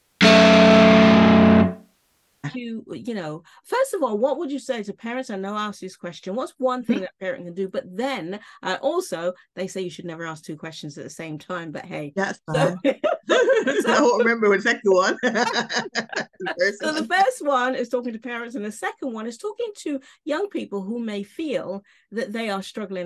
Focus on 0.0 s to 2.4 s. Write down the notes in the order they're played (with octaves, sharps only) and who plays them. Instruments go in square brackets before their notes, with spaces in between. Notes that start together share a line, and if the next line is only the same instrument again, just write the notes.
[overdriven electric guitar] F#2 A3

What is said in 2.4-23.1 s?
would you you know first of all what would you say to parents i know i asked this question what's one thing mm-hmm. that parent can do but then uh, also they say you should never ask two questions at the same time but hey that's fine so, so, I won't remember the second one. the so the first one is talking to parents, and the second one is talking to young people who may feel that they are struggling.